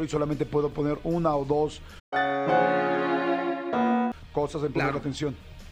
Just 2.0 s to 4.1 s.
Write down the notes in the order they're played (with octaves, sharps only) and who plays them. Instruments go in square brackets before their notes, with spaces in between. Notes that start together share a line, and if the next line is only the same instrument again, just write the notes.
[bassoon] C#3 [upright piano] F#5 F#6 A6
[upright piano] A#1 C5 F#5 [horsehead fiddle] C#4 F4
[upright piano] A#3 [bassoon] B3